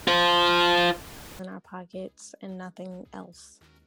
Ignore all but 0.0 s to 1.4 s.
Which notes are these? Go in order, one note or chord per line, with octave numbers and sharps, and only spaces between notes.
F4 C5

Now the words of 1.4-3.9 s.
in our pockets and nothing else.